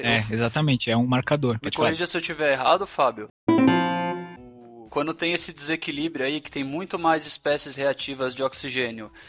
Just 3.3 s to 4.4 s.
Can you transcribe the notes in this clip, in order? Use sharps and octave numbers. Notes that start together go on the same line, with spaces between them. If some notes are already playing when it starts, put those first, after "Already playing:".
E4
C4
F3